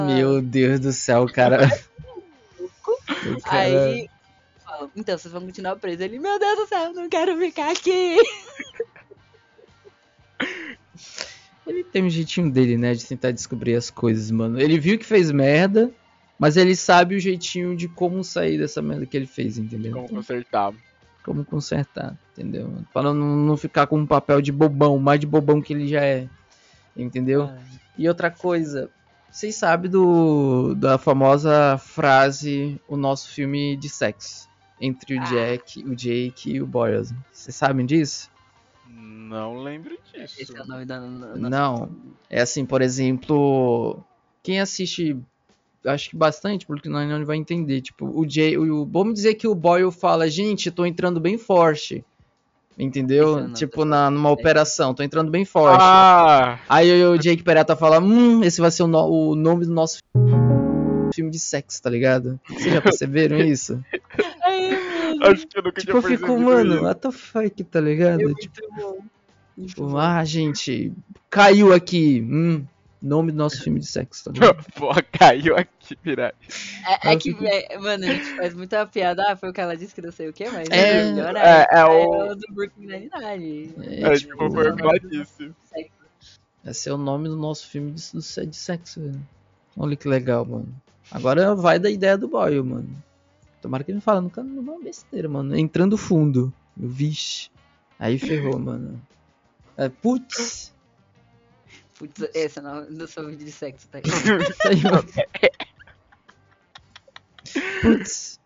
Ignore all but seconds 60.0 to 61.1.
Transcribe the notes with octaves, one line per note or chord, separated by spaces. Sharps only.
B2 G#3
D#2
C#4
D#3
G#3